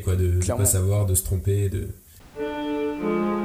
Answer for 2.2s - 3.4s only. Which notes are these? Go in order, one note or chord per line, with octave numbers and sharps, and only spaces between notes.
D4 A4
F3 G#3